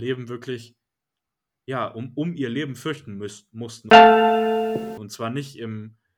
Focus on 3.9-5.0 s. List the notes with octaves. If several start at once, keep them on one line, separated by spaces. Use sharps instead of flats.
A3 F5 A5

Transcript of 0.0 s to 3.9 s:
Leben wirklich, ja, um, um ihr Leben fürchten müß, mussten.